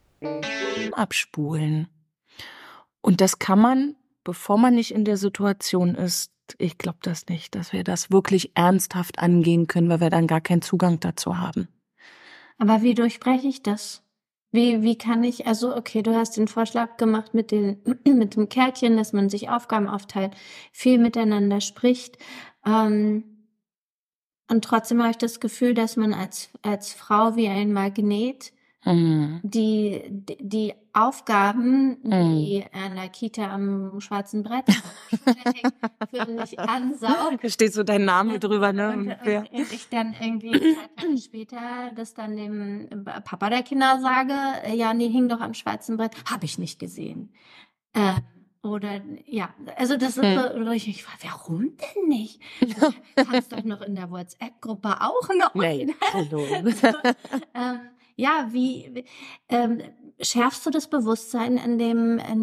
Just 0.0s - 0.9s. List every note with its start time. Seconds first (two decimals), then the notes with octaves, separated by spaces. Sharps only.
0.22 D3 D#3 D4
0.43 A3 C#4
0.61 G4 G#4 B4
0.77 A2 A6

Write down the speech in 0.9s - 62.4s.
abspulen. Und das kann man, bevor man nicht in der Situation ist, ich glaube das nicht, dass wir das wirklich ernsthaft angehen können, weil wir dann gar keinen Zugang dazu haben. Aber wie durchbreche ich das? Wie, wie kann ich, also okay, du hast den Vorschlag gemacht mit, den, mit dem Kärtchen, dass man sich Aufgaben aufteilt, viel miteinander spricht. Ähm, und trotzdem habe ich das Gefühl, dass man als, als Frau wie ein Magnet Mhm. Die, die Aufgaben, die mhm. an der Kita am schwarzen Brett für mich ansaugt. Da steht so dein Name drüber, ne? Und, und ich dann irgendwie später das dann dem Papa der Kinder sage, ja, nee, hing doch am schwarzen Brett. Habe ich nicht gesehen. Äh, Oder ja, also das ist hm. so, ich, ich frage, warum denn nicht? Du kannst doch noch in der WhatsApp-Gruppe auch noch. Nee, hallo. ähm, ja, wie, ähm, schärfst du das Bewusstsein in dem, in